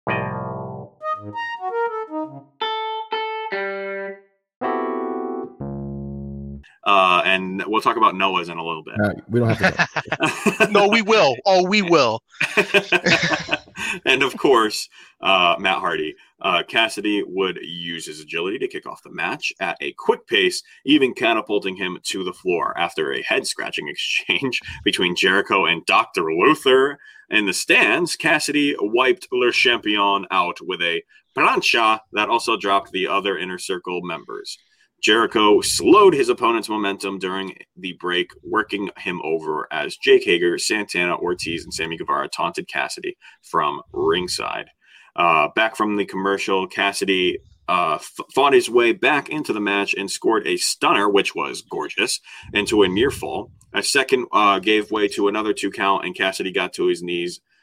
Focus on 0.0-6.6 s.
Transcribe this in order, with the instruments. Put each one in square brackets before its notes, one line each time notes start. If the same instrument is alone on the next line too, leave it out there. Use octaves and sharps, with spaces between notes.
[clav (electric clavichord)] C2 A2 F3 A#3 D5 D#5
[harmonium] D#5
G#2
A#5
F#4
A#4
A4
D#4
C#3
[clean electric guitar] A4
A4
G3
[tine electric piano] B3 C4 E4 F#4 G4 A4
C#2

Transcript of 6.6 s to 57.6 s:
Uh, and we'll talk about Noah's in a little bit. Uh, we don't have to. no, we will. Oh, we will. and of course, uh, Matt Hardy. Uh, Kassidy would use his agility to kick off the match at a quick pace, even catapulting him to the floor after a head scratching exchange between Jericho and Dr. Luther. In the stands, Kassidy wiped Le Champion out with a plancha that also dropped the other inner circle members. Jericho slowed his opponent's momentum during the break, working him over as Jake Hager, Santana, Ortiz, and Sammy Guevara taunted Kassidy from ringside. Uh, back from the commercial, Kassidy uh, f- fought his way back into the match and scored a stunner, which was gorgeous, into a near fall. A second uh, gave way to another two count, and Kassidy got to his knees,